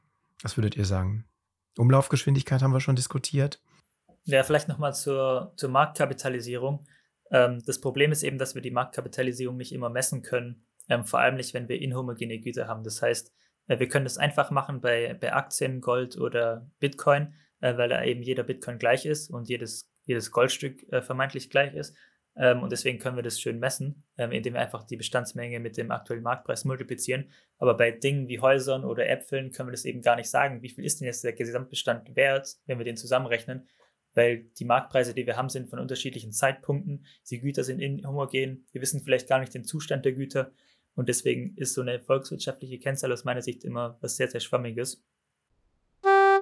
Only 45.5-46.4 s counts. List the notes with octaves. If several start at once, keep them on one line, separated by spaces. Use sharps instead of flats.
G4